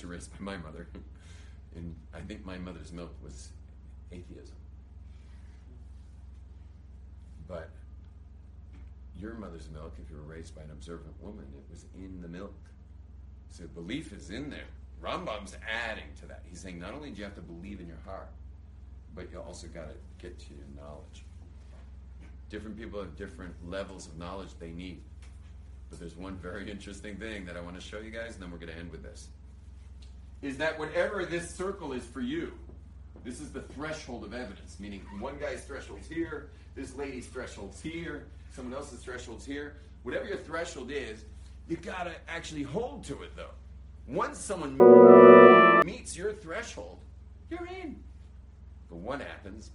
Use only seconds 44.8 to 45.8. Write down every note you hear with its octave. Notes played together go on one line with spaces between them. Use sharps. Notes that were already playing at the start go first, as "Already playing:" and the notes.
Already playing: A#2 F#3 B3
D5 E5
A2 F3 A3 C#4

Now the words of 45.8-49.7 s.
meets your threshold, you're in. But what happens